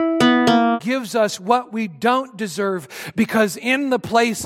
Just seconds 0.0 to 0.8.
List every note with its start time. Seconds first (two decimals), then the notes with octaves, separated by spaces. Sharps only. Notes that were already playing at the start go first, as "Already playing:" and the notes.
Already playing: E4
0.20 B3
0.47 A#3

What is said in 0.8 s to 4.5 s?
gives us what we don't deserve because in the place